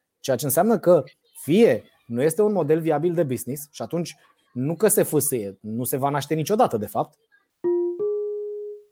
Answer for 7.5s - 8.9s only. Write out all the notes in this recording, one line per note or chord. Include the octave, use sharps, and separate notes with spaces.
F4
G#4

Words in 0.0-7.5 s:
Ceea ce înseamnă că fie nu este un model viabil de business și atunci nu că se fâsâie, nu se va naște niciodată de fapt,